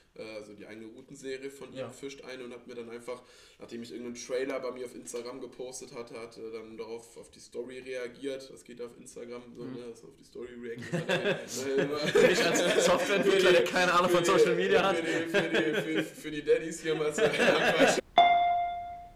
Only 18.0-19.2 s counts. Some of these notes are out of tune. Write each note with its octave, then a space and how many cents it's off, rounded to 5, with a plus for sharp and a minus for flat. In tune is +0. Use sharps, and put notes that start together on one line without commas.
F5 +5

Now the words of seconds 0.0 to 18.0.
also die eigene Routenserie von ihr, ja. fischt ein und hat mir dann einfach, nachdem ich irgendeinen Trailer bei mir auf Instagram gepostet hatte, hat er dann darauf auf die Story reagiert. Das geht auf Instagram, so, mhm. ne, dass auf die Story reagiert ich als Softwareentwickler, der keine Ahnung von Social Media hat. Für die, für die, für, für die Daddys hier mal so.